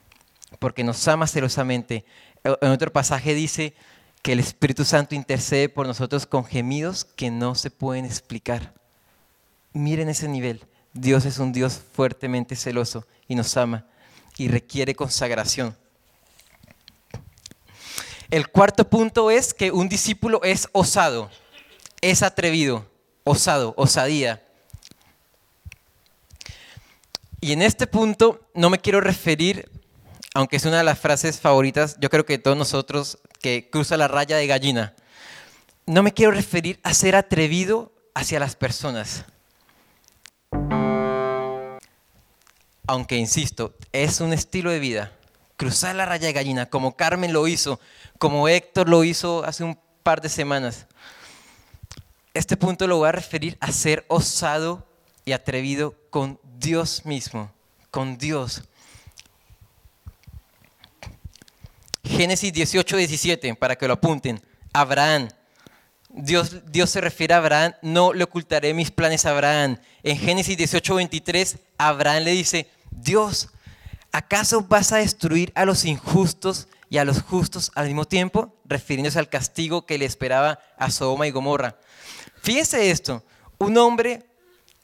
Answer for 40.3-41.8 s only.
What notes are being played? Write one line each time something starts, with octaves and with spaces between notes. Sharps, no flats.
G1 D3
C3 A3